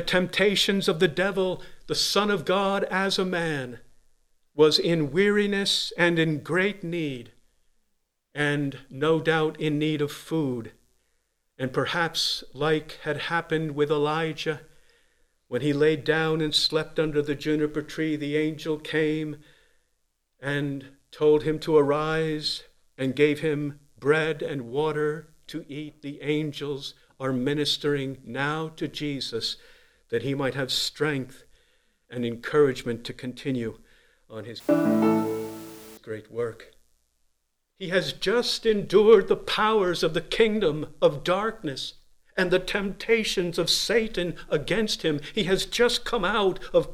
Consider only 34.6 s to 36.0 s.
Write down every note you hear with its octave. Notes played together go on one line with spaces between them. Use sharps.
E3 D4
A2
E3 A4